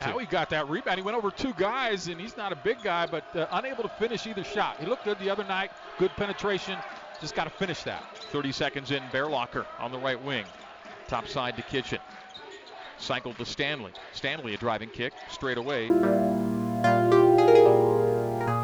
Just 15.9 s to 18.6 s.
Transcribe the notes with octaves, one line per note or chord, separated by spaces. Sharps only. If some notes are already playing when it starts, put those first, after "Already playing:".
Already playing: A#2 G3 E4 F4
A#2 G3
A#2 G3 F4
G4
G#4
A#4
G#4
A#2 G3
A#4
A#2 G#4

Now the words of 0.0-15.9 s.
How he got that rebound? He went over two guys, and he's not a big guy, but uh, unable to finish either shot. He looked good the other night. Good penetration. Just got to finish that. 30 seconds in. Bearlocker on the right wing. Top side to Kitchen. Cycled to Stanley. Stanley a driving kick. Straight away.